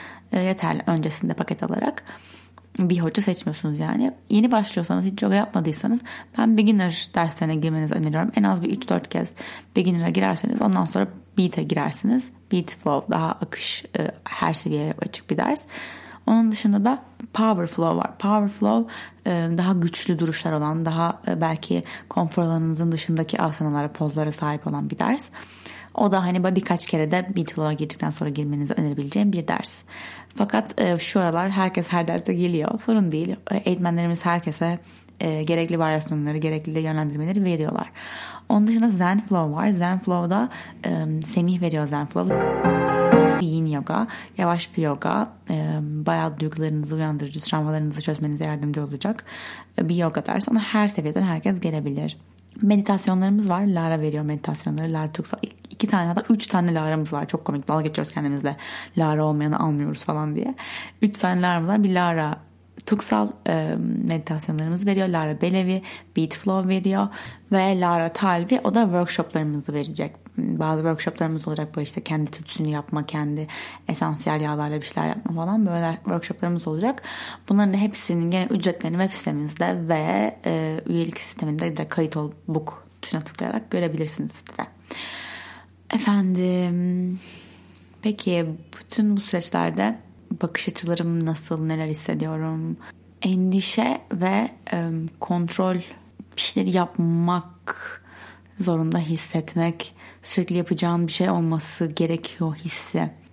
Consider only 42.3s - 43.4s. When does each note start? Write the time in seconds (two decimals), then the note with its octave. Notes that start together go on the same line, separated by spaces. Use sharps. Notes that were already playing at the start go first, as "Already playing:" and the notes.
Already playing: C#2 C3 F3 A#4
42.40 A#4
42.64 F2 C#3 F3 C5
42.88 G#4
43.11 F2 D#3 A#3 C#4 A#4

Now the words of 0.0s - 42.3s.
yeterli öncesinde paket alarak bir hoca seçmiyorsunuz yani. Yeni başlıyorsanız hiç yoga yapmadıysanız ben beginner derslerine girmenizi öneriyorum. En az bir 3-4 kez beginner'a girerseniz ondan sonra beat'e girersiniz. Beat flow daha akış her seviyeye açık bir ders. Onun dışında da power flow var. Power flow daha güçlü duruşlar olan, daha belki konfor alanınızın dışındaki asanalara, pozlara sahip olan bir ders. O da hani böyle birkaç kere de Beatflow'a girdikten sonra girmenizi önerebileceğim bir ders. Fakat e, şu aralar herkes her derste geliyor. Sorun değil. E, eğitmenlerimiz herkese e, gerekli varyasyonları, gerekli yönlendirmeleri veriyorlar. Onun dışında Zen Flow var. Zen Flow'da e, Semih veriyor Zen Flow'u.